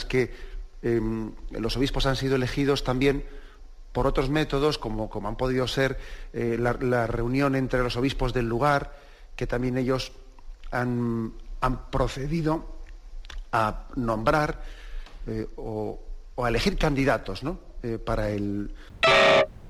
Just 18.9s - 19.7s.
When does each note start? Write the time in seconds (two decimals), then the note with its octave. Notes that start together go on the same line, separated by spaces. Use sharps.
19.04 E5
19.08 G4
19.11 C#5
19.14 D#5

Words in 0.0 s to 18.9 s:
que em, los obispos han sido elegidos también por otros métodos, como, como han podido ser eh, la, la, reunión entre los obispos del lugar, que también ellos han, han procedido a nombrar eh, o, a elegir candidatos eh, para, el,